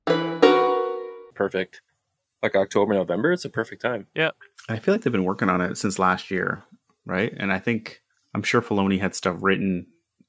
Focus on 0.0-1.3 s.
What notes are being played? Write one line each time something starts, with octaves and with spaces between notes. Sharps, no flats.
E3 B4
F#4 A#4 B4